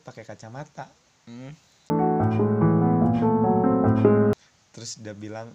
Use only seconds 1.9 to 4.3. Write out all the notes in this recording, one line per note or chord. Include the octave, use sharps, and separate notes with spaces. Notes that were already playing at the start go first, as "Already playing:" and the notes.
Already playing: E3 A3 D4
F#4
A2
G#3
E3
B3
A#2
A3
F#3
C4
A2
G#3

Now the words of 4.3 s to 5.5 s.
terus dia bilang